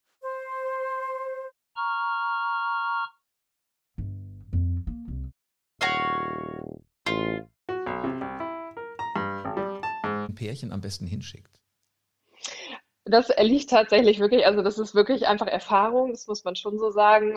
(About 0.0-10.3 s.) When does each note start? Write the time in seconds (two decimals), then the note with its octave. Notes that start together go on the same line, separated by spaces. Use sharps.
0.22 C5
1.76 A#5 C#6 F6
3.98 G1
4.53 F2
4.87 A#3
5.08 C2
5.81 D#1 F#4 C#5 F5
7.06 A1 F4
7.69 F#4
7.86 B1
8.04 C3
8.21 C2
8.40 E4
8.77 A#4
8.99 A#5
9.16 G2
9.45 G#1
9.57 G3
9.83 A5
10.04 G#2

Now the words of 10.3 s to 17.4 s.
ein Pärchen am besten hinschickt? Das liegt tatsächlich wirklich, also das ist wirklich einfach Erfahrung, das muss man schon so sagen.